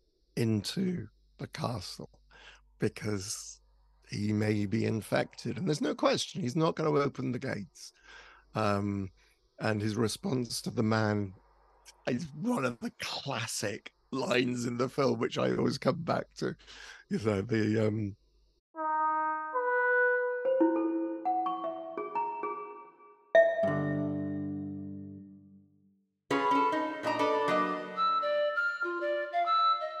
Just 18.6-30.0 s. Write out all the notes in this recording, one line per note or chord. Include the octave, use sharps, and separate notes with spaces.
D#4
B4
C5
E4
A4
F#5
C#6
E5
G#4
A#5
G#4
E5
G2 D3
C#4 F4 G#4 B4 C#5
C#4 A4
D#4
A#2 D4 D#5 A#5
D4 A4 B4
F#3 A#3 D#5
E6
D5
F6
F4
D5
F5
E6
D#5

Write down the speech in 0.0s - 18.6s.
into the castle because he may be infected, and there's no question he's not going to open the gates. Um, and his response to the man is one of the classic lines in the film, which I always come back to. You know, the um,